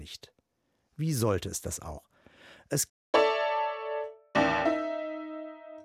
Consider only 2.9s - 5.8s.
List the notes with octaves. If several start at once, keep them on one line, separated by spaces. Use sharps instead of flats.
A4 C#5 D5 E5 A5
A1 D#2 D5
D#4 E5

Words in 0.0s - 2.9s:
nicht. Wie sollte es das auch? Es